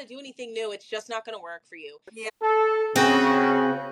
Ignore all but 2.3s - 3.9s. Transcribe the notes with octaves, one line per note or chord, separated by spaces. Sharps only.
A4
C#3 C4 F#4 G#4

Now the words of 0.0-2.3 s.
to do anything new. It's just not going to work for you. yeah.